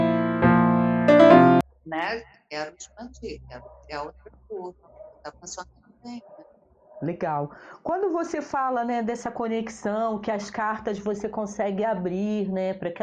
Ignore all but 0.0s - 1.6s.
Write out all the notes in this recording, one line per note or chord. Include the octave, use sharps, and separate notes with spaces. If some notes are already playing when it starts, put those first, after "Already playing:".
Already playing: A#2 F3 E4
A#2 F3
D4
E4
C3 F3 F4